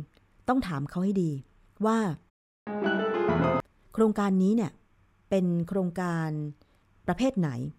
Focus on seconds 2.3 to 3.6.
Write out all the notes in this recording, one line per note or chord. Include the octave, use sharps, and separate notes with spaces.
G#3
G3 E4 F#6
A4
F4 G#4
E2 B5
C3 C5 D#6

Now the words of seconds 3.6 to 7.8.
โครงการนี้เนี่ยเป็นโครงการประเภทไหน